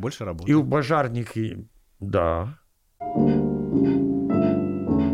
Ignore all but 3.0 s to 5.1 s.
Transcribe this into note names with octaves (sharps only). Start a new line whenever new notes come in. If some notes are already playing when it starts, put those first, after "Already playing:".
Already playing: F5
D2 D3 G3 A#3 D4
F2 C#3 E3 G3
G2 D3 F3 A3 C#4 E5
E2 D3 A3 C#4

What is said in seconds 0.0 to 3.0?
больше работы. И у пожарников, да,